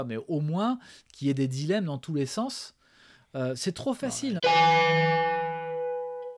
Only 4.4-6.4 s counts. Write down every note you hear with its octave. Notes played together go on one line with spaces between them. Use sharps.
B4 G#5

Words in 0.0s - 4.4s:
Mais au moins qu'il y ait des dilemmes dans tous les sens Euh, c'est trop facile.